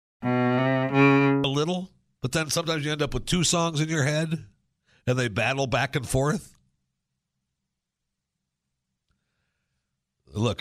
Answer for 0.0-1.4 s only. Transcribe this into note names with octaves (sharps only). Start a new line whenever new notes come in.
B2
C3
C#3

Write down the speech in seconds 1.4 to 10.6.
little, but then sometimes you end up with two songs in your head and they battle back and forth. Look,